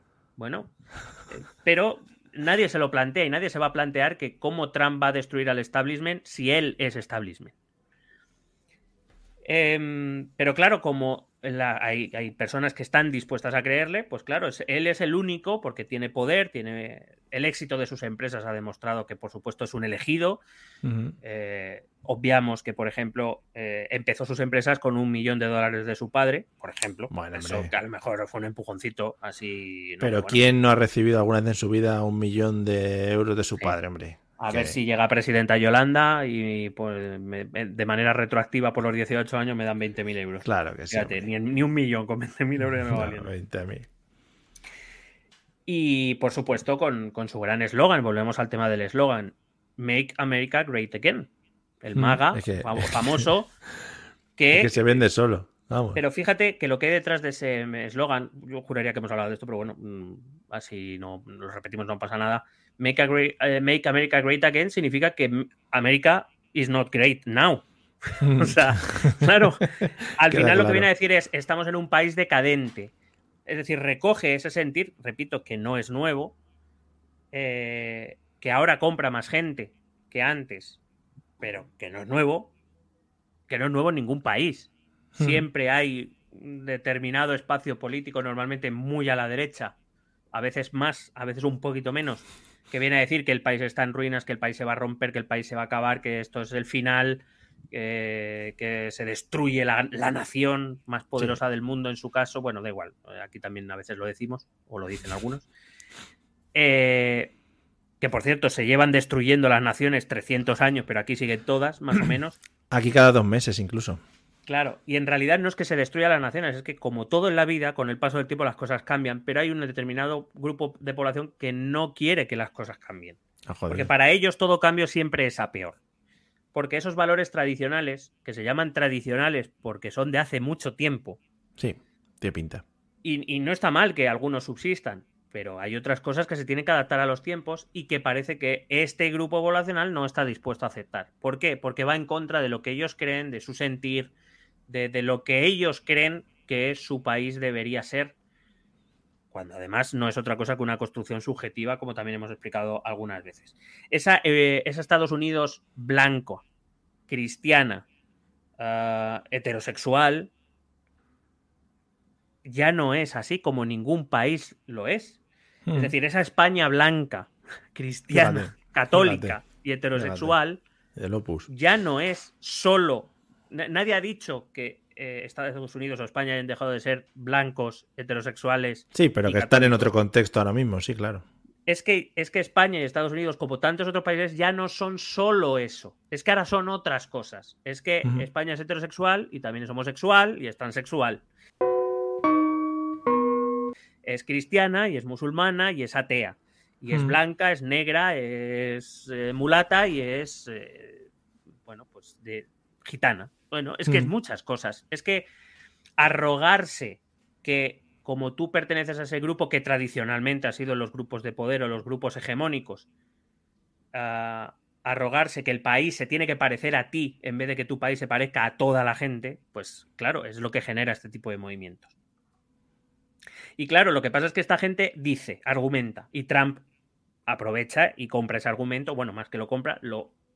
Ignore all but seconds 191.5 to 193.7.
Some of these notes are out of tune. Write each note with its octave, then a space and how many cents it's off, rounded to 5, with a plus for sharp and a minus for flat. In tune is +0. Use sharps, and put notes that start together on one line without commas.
F#4 +0 B4 +35
D#4 +0 C#6 +35
B3 +25 B4 -45 C#6 -45